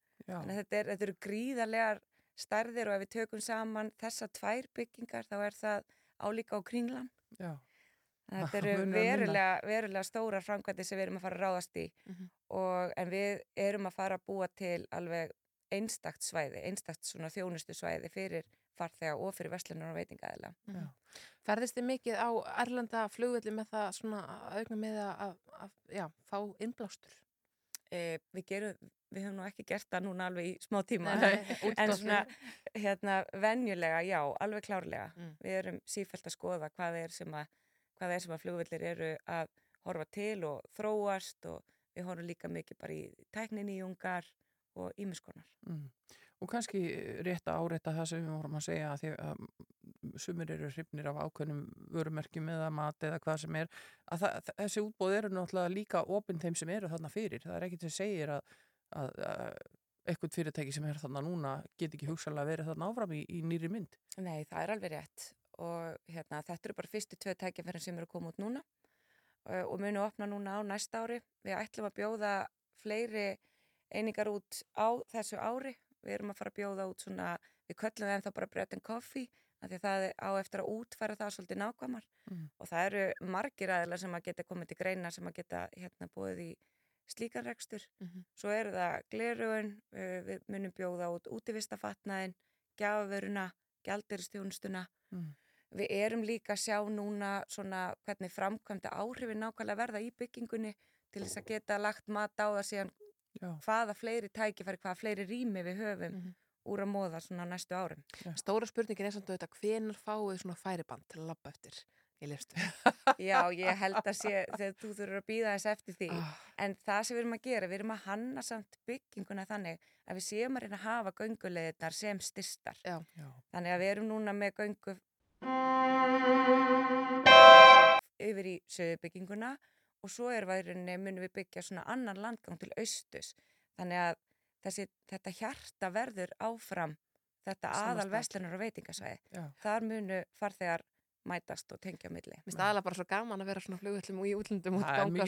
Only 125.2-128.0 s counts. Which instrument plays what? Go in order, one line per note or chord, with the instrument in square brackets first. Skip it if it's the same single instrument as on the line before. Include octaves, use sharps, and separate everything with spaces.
[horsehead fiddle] C4
[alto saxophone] C5 [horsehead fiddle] C#5 E5 [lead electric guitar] G5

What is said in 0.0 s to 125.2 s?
Já, Þannig að þetta, er, þetta eru gríðarlegar stærðir og ef við tökum saman þessa tvær byggingar þá er það álíka á kringlan. já, Þetta eru verulega, verulega stórar framkvæmdi sem við erum að fara að ráðast í Mhm. Og, en við erum að fara að búa til alveg einstakt svæði, einstakt svona þjónustu svæði fyrir farþega og fyrir verslunar og veitingaðila. já. Ferðist þið mikið á Erlenda flugvelli með það svona augna með að, að, að já, fá innblástur? E, við, gerum, við höfum nú ekki gert það núna alveg í smá tíma Nei, en svona hérna, venjulega, já, alveg klárlega. Mm. Við erum sífælt að skoða hvað er sem að, hvað er sem að flugvellir eru að horfa til og þróast og við horfum líka mikið bara í tækniníjungar og ímiskonar. Mm. Og kannski rétt að áreita það sem við vorum að segja að að sumir eru hrifnir af ákveðnum vörumerkjum eða mat eða hvað sem er að það, þessi útbóð eru náttúrulega líka opinn þeim sem eru þarna fyrir. Það er ekkert sem segir að, að, að eitthvað fyrirtæki sem er þarna núna get ekki hugsalega verið þarna áfram í, í nýri mynd. Nei, það er alveg rétt og hérna, þetta eru bara fyrstu tvö tækjaferðin sem eru að koma út núna og munu opna núna á næsta ári. Við ætlum að bjóða fleiri einingar út á þessu ári. Við erum að fara að bjóða út svona, við köllum það ennþá bara bread and coffee af því að það er á eftir að útfæra það svolítið nákvæmar Mm. og það eru margir aðeila sem að geta komið til greina sem að geta hérna búið í slíkan rekstur. Mhm. Svo eru það glerugun, við munum bjóða út útivistafatnaðin, gjafavöruna, gjaldiristjónustuna. Mm. Við erum líka að sjá núna svona hvernig framkvæmda áhrifin nákvæmlega verða í byggingunni til þess að geta lagt mat á það síðan Já, hvaða fleiri tækifæri, hvaða fleiri rými við höfum Mhm. úr að móða svona næstu árum. Stóra spurningin er samt auðvitað hvenar fáið svona færiband til að labba eftir í listu? Já, ég held að sé þegar þú þurfur að býða þess eftir því. Ah, En það sem við erum að gera, við erum að hanna samt bygginguna þannig að við séum að reyna að hafa gönguleðirnar sem styrstar. já, já, Þannig að við erum núna með göngu